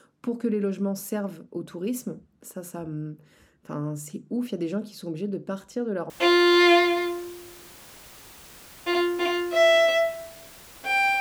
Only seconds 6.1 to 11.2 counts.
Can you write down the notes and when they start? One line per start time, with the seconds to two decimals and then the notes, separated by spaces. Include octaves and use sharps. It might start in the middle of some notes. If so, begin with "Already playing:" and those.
6.21 F4
8.87 F4
9.19 F4
9.52 E5
10.85 G5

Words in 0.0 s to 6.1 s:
pour que les logements servent au tourisme. Ça, ça Enfin, c'est ouf, il y a des gens qui sont obligés de partir de leur